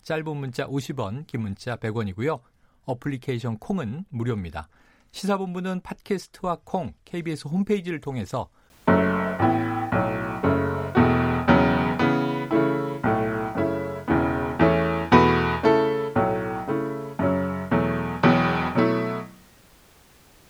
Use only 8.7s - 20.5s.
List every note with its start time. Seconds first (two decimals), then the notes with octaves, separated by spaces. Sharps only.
8.87 F#1 F#2 F#3 A3
9.39 A1 A2 E3 B3 E4
9.92 B1 A2 F#3
10.43 F#1 F#2 C#3 A3
10.95 E1 E2 B2 A3 F#4
11.47 E1 E2 C#3 F#3 B3
11.99 C#3 E3 B3
12.51 C#3 E3 A3 E4
13.04 B1 A2 A3
13.55 F#2 C#3 A3 C#4 E4
14.08 E1 E2 C#3 E3 B3
14.59 E2 E3 A3 C#4 E4
15.12 E2 B2 A3 F#4 B4
15.63 C#3 A3 E4 A4
16.15 B1 A2 F#3 A3
16.67 C#3 A3 E4
17.19 F#2 C#3 F#3 C#4
17.71 E2 B2 F#3 A3
18.23 E1 E2 B2 F#3 B3
18.75 B2 F#3 A3 E4